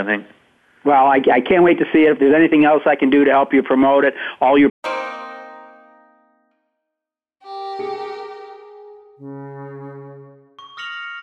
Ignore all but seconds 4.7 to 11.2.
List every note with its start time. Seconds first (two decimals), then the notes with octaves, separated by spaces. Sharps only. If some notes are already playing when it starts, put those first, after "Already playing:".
4.84 A#3 C4 D#4
7.45 G4 A#4
7.79 G#4 C#7
9.18 C#3
10.59 C#6
10.77 D#6 F6 A#6 C#7 F7 F#7